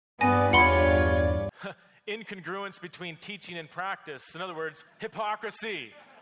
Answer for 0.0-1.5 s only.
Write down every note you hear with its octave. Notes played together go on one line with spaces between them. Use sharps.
G2 B3 D5 G#5 A#6
E2 F4 C#5 F#5 B5 C6